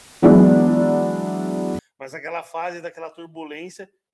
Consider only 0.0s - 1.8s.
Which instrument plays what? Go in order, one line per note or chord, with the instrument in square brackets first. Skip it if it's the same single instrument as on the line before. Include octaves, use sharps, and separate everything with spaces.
[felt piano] E3 F#3 G#3 B3 D4 E4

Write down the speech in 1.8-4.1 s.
mas naquela fase daquela turbulência